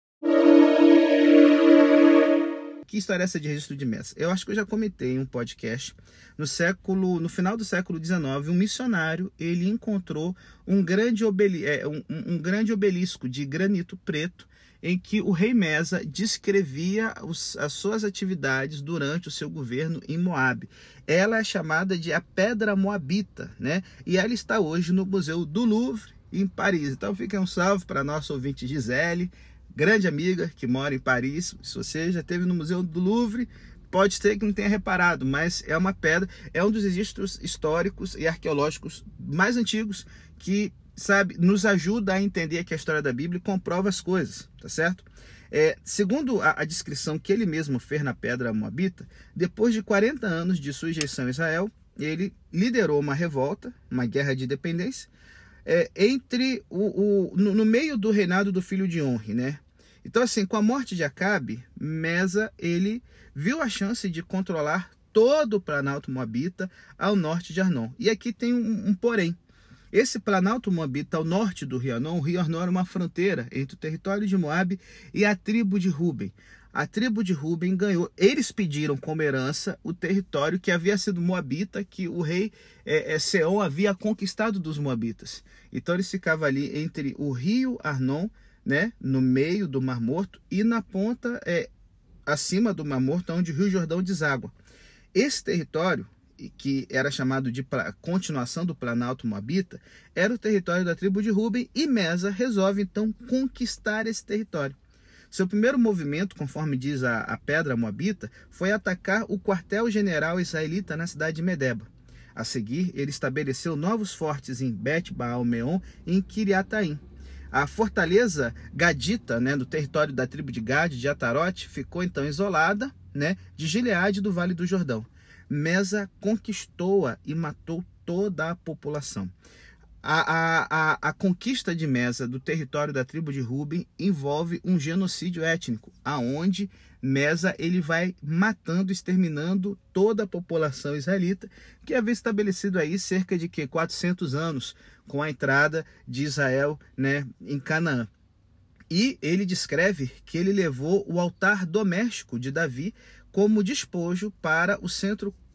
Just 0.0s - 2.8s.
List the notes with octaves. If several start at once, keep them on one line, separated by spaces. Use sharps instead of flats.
D4 E4 A#4 C#5 D#5